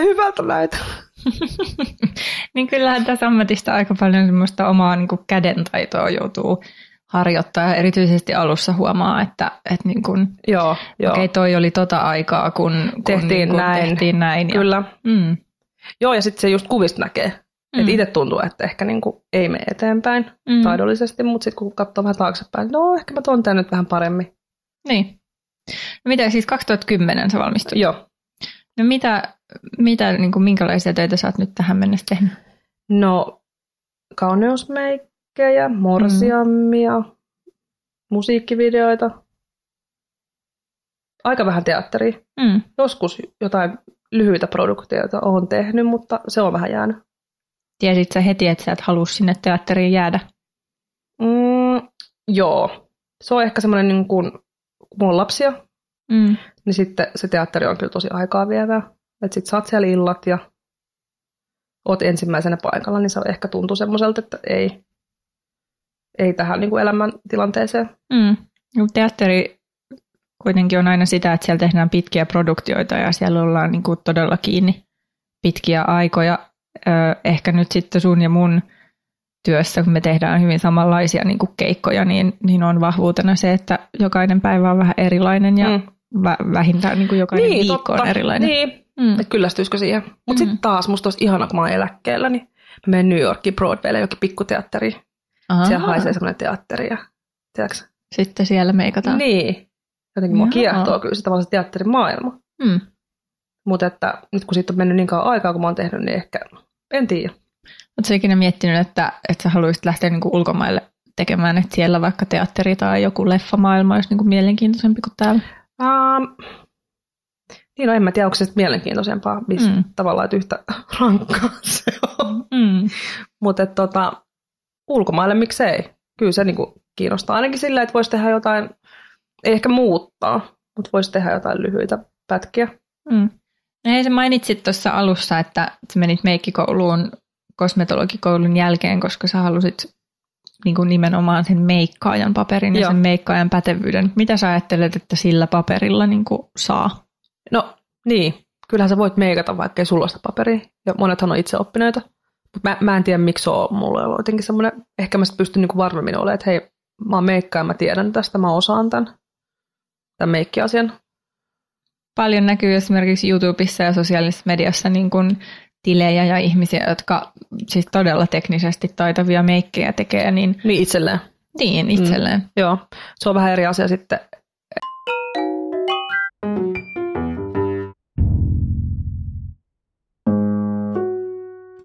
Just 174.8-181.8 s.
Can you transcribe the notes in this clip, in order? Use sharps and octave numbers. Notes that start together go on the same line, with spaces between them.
C6
B4 A#5 F6 D#7 E7
D#4 F#4 C#5 F5 G#5
F#4 D#5 E5
G5 C#6 D#6 D#7 F#7
F6 G6 B6
G#3
F#3
D7
F4
E2
G2
G2
F1 D2 G2 A#2
G#2
F#4